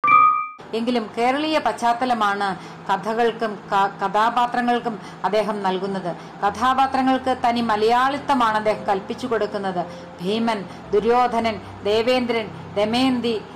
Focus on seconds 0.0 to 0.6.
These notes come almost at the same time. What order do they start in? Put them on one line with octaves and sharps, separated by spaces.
D6 D7 D#6